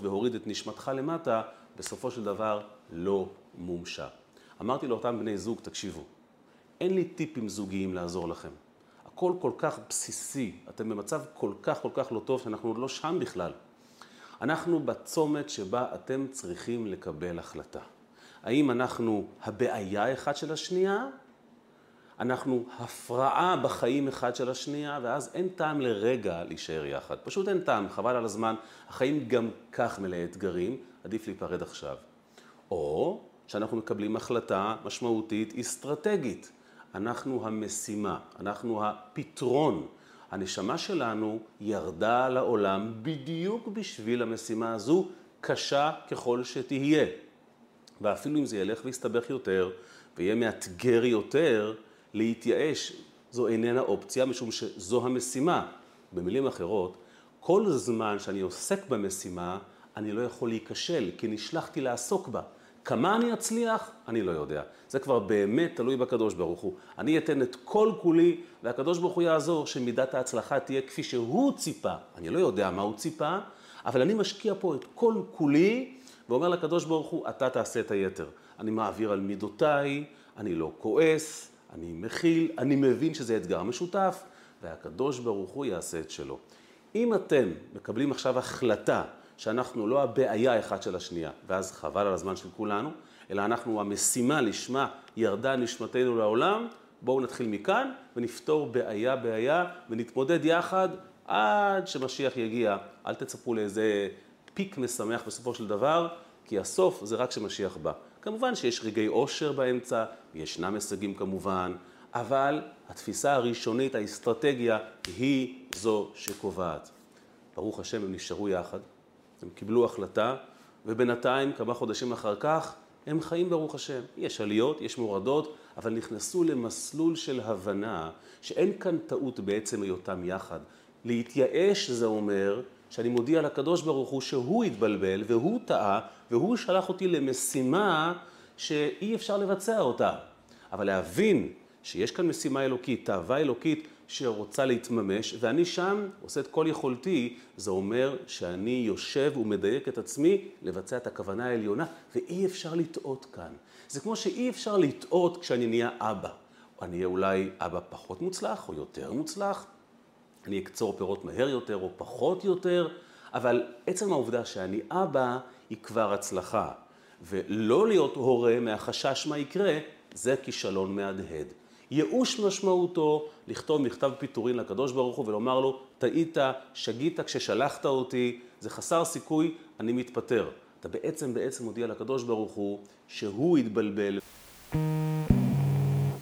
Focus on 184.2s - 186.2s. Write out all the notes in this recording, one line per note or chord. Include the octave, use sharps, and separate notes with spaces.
D#3
C3 G3 A#3 B3
G2 C#3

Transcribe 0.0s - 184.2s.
והוריד את נשמתך למטה, בסופו של דבר לא מומשה. אמרתי לאותם בני זוג, תקשיבו, אין לי טיפים זוגיים לעזור לכם. הכל כל כך בסיסי, אתם במצב כל כך כל כך לא טוב שאנחנו עוד לא שם בכלל. אנחנו בצומת שבה אתם צריכים לקבל החלטה. האם אנחנו הבעיה אחד של השנייה? אנחנו הפרעה בחיים אחד של השנייה, ואז אין טעם לרגע להישאר יחד. פשוט אין טעם, חבל על הזמן. החיים גם כך מלא אתגרים, עדיף להיפרד עכשיו. או שאנחנו מקבלים החלטה משמעותית אסטרטגית. אנחנו המשימה, אנחנו הפתרון. הנשמה שלנו ירדה לעולם בדיוק בשביל המשימה הזו, קשה ככל שתהיה. ואפילו אם זה ילך ויסתבך יותר, ויהיה מאתגר יותר, להתייאש זו איננה אופציה, משום שזו המשימה. במילים אחרות, כל זמן שאני עוסק במשימה, אני לא יכול להיכשל, כי נשלחתי לעסוק בה. כמה אני אצליח? אני לא יודע. זה כבר באמת תלוי בקדוש ברוך הוא. אני אתן את כל כולי, והקדוש ברוך הוא יעזור שמידת ההצלחה תהיה כפי שהוא ציפה. אני לא יודע מה הוא ציפה, אבל אני משקיע פה את כל כולי, ואומר לקדוש ברוך הוא, אתה תעשה את היתר. אני מעביר על מידותיי, אני לא כועס, אני מכיל, אני מבין שזה אתגר משותף, והקדוש ברוך הוא יעשה את שלו. אם אתם מקבלים עכשיו החלטה שאנחנו לא הבעיה אחד של השנייה, ואז חבל על הזמן של כולנו, אלא אנחנו המשימה לשמה ירדה נשמתנו לעולם, בואו נתחיל מכאן ונפתור בעיה בעיה ונתמודד יחד עד שמשיח יגיע. אל תצפו לאיזה פיק משמח בסופו של דבר, כי הסוף זה רק כשמשיח בא. כמובן שיש רגעי אושר באמצע, וישנם הישגים כמובן, אבל התפיסה הראשונית, האסטרטגיה, היא זו שקובעת. ברוך השם, הם נשארו יחד, הם קיבלו החלטה, ובינתיים, כמה חודשים אחר כך, הם חיים ברוך השם. יש עליות, יש מורדות, אבל נכנסו למסלול של הבנה שאין כאן טעות בעצם היותם יחד. להתייאש זה אומר שאני מודיע לקדוש ברוך הוא שהוא התבלבל והוא טעה והוא שלח אותי למשימה שאי אפשר לבצע אותה. אבל להבין שיש כאן משימה אלוקית, תאווה אלוקית שרוצה להתממש, ואני שם עושה את כל יכולתי, זה אומר שאני יושב ומדייק את עצמי לבצע את הכוונה העליונה, ואי אפשר לטעות כאן. זה כמו שאי אפשר לטעות כשאני נהיה אבא. אני אהיה אולי אבא פחות מוצלח או יותר מוצלח, אני אקצור פירות מהר יותר או פחות יותר, אבל עצם העובדה שאני אבא היא כבר הצלחה. ולא להיות הורה מהחשש מה יקרה, זה כישלון מהדהד. ייאוש משמעותו לכתוב מכתב פיטורין לקדוש ברוך הוא ולומר לו, טעית, שגית כששלחת אותי, זה חסר סיכוי, אני מתפטר. אתה בעצם בעצם מודיע לקדוש ברוך הוא שהוא התבלבל